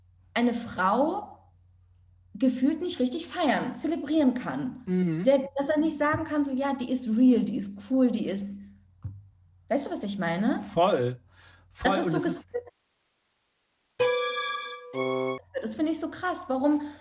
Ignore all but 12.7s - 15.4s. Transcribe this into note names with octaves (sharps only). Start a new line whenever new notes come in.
B4 D6 G#6
C3 C#6